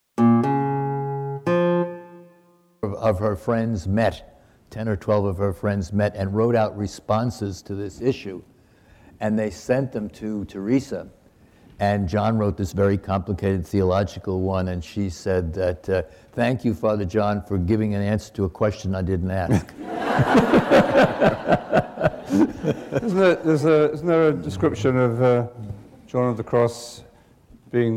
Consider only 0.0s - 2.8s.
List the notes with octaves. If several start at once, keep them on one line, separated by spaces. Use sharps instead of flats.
A#2
C#3
F3